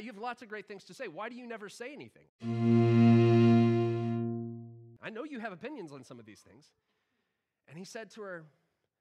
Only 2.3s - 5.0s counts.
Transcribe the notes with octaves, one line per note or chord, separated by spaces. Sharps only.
A#2 A#3 F4